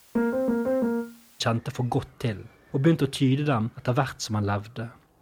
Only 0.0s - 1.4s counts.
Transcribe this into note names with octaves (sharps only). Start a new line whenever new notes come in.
A#3
C4
A#3
C4
A#3